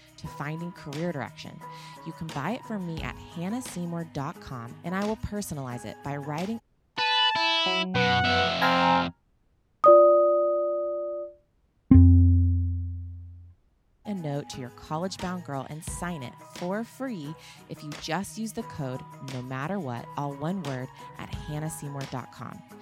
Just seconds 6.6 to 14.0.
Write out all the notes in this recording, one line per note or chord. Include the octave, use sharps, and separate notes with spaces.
B4 A5 A6
E4
F#3
F#2 B2 B3 F#5
F2 E5
C4 G#5 A#5 F6
F4 D5 D#6
F2 C4